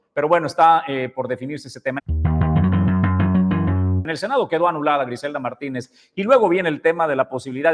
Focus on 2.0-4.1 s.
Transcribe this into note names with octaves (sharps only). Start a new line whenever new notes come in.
D#2
D#2
D#2
F#2 E3
F#3
F#2 E3
F#2
F#2
F#2 E3
F#2 F#3
F#2 E3
F#2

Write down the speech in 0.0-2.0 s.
Pero bueno, está eh, por definirse ese tema.